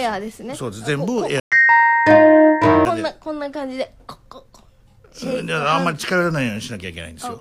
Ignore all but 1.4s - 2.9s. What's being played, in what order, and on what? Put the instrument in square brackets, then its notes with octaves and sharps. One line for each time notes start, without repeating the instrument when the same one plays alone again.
[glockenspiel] G6 A#6 C7
A#5
[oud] D#4 F4 [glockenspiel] A6
[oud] F#2 D#3 E4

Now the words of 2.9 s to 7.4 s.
こんな、こんな感じで。こここあんまり近寄らないようにしなきゃいけないんですあ、よ。